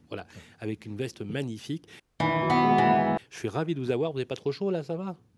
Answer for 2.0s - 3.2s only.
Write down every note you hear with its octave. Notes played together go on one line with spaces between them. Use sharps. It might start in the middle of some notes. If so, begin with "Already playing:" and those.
D#3 E3
F#3
B3
G#3
E3
A#3